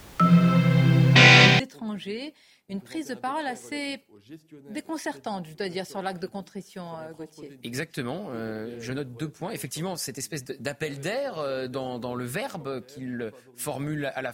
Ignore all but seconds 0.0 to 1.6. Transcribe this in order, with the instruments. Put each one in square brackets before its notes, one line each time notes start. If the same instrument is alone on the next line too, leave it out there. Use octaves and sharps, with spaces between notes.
[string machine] C3 E3 C5 [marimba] F3 E6
[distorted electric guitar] G3 B3